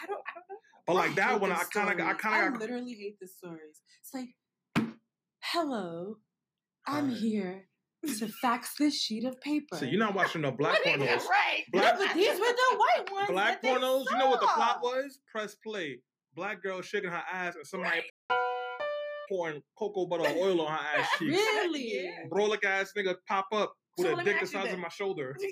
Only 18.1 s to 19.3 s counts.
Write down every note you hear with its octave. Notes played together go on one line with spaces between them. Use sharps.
B4 F#5 F6
D5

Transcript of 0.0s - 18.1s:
I don't. I don't know. But like I that one, I kind of, I kind of got. literally hate the stories. It's like, hello, I'm Right. here to fax this sheet of paper. So you're not watching no black What is pornos. right. Black- No, but these were the white ones. Black that they pornos. You know what the plot was? Press play. Black girl shaking her ass and somebody Right.